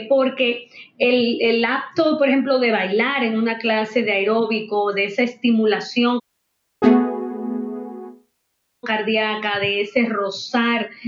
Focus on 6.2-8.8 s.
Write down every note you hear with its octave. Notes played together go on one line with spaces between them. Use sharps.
A3 B3 F#4 G#4